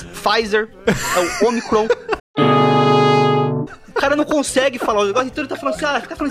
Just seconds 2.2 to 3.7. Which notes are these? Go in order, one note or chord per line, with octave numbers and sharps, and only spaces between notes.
B2 D3 G#4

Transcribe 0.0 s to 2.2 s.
Pfizer, é o Omicron.